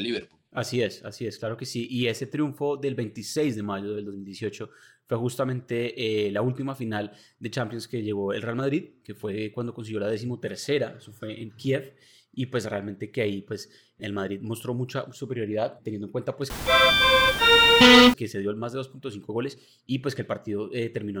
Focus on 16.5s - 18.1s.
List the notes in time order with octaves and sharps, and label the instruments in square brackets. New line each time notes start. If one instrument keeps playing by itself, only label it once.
[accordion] C5 E5 [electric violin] D6 G6
[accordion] C5
[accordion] A#4 [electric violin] F6 A#6
[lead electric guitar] B3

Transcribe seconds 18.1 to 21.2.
que se dio el más de 2.5 goles y pues que el partido eh, terminó